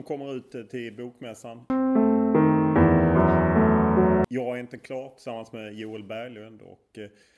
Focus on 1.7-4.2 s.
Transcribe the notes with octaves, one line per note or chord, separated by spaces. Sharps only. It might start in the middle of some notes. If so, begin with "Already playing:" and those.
Already playing: C4
A3
D#3
E2
F#2
A3
F#3